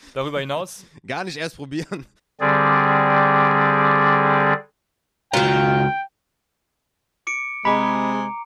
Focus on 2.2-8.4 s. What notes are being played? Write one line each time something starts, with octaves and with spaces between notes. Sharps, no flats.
D3 G3 C4 G#4 D5
C#2 D#3 F4 F#4 G5 A#5
D6 C#7 D7
C3 G#3 A#5 B5 D6